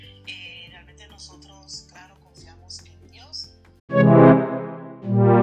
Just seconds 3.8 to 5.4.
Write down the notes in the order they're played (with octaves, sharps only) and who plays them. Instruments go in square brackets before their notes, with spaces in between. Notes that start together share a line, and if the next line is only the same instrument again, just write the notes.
[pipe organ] C3 E3 G#3 C#5
C5
A#2 G3